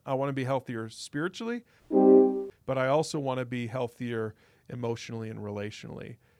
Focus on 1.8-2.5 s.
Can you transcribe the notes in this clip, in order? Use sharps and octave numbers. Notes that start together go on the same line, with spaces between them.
G3 C4 D#4 G4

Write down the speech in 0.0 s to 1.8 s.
I want to be healthier spiritually,